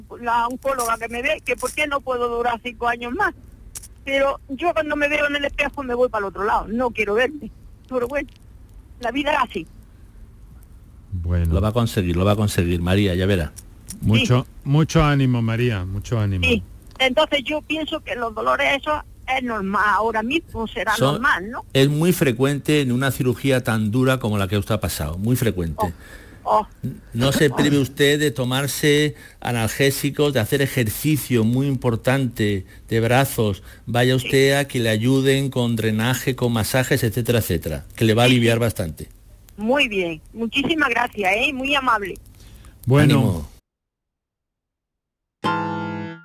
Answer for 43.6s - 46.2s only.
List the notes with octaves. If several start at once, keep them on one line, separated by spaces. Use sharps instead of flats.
G#2 E3 A5 C6 F6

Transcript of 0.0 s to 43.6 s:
la oncóloga que me ve, que por qué no puedo durar cinco años más. Pero yo cuando me veo en el espejo me voy para el otro lado, no quiero verme. Pero bueno, la vida es así. Bueno. Lo va a conseguir, lo va a conseguir, María, ya verá. Mucho, mucho ánimo, María, mucho ánimo. Sí. Entonces yo pienso que los dolores esos es normal, ahora mismo será Son- normal, ¿no? Es muy frecuente en una cirugía tan dura como la que usted ha pasado, muy frecuente. Oh, No se prive usted de tomarse analgésicos, de hacer ejercicio muy importante de brazos. Vaya usted a que le ayuden con drenaje, con masajes, etcétera, etcétera, que le va a aliviar bastante. muy bien, muchísimas gracias, ¿eh? Muy amable. Bueno, Ánimo.